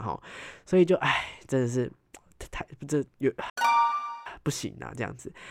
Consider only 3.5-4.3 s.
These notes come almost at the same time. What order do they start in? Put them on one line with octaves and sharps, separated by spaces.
F#6 A#5 D6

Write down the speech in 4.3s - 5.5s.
不行啊，这样子。